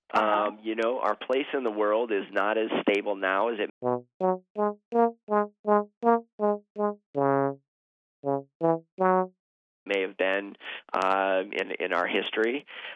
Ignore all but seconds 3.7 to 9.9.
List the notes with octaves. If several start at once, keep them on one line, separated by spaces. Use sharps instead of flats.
B2
F#3
G#3
A#3
G#3
G#3
A#3
G#3
G#3
C#3
C#3
E3
F#3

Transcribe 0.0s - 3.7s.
Uh-huh. Um, you know, our place in the world is not as stable now as it